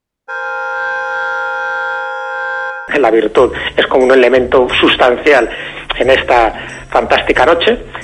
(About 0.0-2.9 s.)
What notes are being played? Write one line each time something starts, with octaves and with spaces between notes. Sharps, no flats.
A#4 C5 G#5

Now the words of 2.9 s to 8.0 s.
La virtud es como un elemento sustancial en esta fantástica noche.